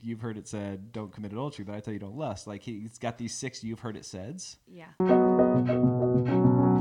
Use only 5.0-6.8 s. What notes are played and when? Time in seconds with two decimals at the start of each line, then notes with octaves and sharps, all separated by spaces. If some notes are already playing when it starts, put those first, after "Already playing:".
Already playing: F#3
5.09 B3 F#4 D#5
5.24 F#3
5.39 B3 F#4 D#5
5.54 B2
5.69 B3 F#4 D#5
5.83 B2
5.99 B3 F#4 D#5
6.14 B2
6.28 F#3 C#4
6.44 B2
6.58 F#3 C#4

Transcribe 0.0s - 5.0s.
You've heard it said, don't commit adultery, but I tell you, don't lust. Like he's got these six you've heard it saids Yeah.